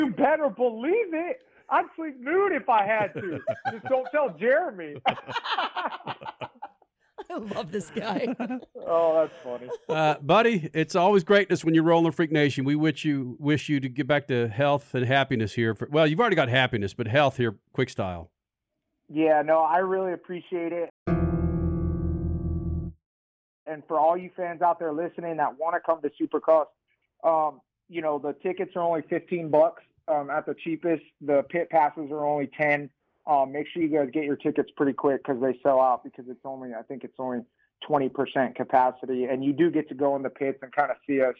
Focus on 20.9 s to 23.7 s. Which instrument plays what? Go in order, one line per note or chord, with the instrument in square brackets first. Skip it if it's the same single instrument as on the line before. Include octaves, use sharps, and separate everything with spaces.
[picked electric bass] E1 D#2 E3 F3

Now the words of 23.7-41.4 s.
And for all you fans out there listening that want to come to Supercross, um, you know, the tickets are only 15 bucks um, at the cheapest. The pit passes are only 10. Um, make sure you guys get your tickets pretty quick because they sell out because it's only, I think it's only 20% capacity. And you do get to go in the pits and kind of see us.